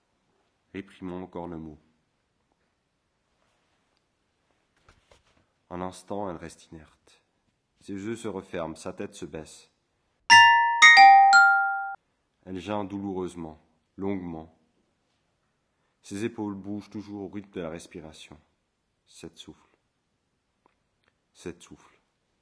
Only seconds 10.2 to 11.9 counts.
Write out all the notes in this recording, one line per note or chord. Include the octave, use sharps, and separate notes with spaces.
A#5 A6 B6 F7
D#6 A#6 C7 C#7
G5
F6